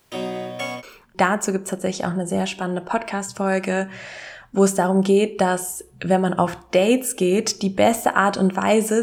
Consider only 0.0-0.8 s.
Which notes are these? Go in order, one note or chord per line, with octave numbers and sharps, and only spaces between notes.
B2 F#3 D#4
B3 C#4 C#6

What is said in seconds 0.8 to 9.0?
Dazu gibt es tatsächlich auch eine sehr spannende Podcast-Folge wo es darum geht, dass wenn man auf Dates geht, die beste Art und Weise,